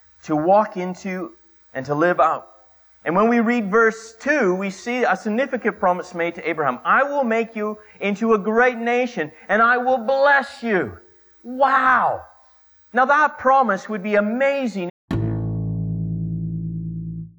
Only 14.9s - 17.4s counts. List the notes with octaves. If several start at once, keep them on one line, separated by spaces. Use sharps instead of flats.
A1 D#3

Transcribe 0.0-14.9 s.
to walk into and to live out. And when we read verse 2, we see a significant promise made to Abraham. I will make you into a great nation and I will bless you. Wow! Now that promise would be amazing